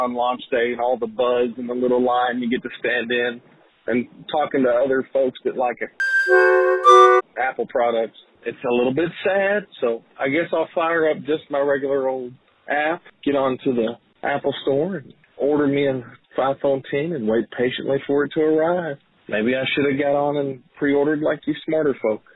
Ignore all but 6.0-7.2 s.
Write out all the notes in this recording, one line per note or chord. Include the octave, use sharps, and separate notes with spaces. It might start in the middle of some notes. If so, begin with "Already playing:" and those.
Already playing: G6
F#4 A4 C5
F#4 B4 D6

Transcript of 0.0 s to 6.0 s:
on launch day and all the buzz and the little line you get to stand in and talking to other folks that like